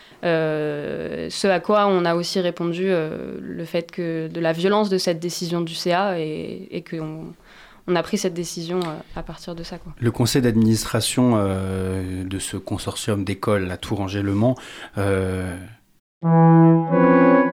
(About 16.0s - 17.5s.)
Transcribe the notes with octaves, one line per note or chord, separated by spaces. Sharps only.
E3
F3 C4 C#4 B4 C#5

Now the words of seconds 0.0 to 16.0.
Ce à quoi on a aussi répondu le fait que de la violence de cette décision du CA et qu'on on a pris cette décision euh, à partir de ça. Quoi. Le conseil d'administration euh, de ce consortium d'écoles, la Tour Angers-Le Mans, euh,